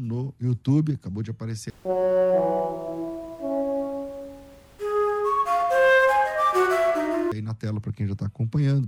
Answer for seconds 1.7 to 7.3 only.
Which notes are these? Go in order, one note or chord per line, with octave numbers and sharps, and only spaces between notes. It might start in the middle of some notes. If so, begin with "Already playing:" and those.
F#3
E3
E4
C#4
G#4
C#6
F5
C5
G#5
D#5
D6
F#4
E5
D#4
F4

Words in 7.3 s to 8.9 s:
aí na tela para quem já está acompanhando,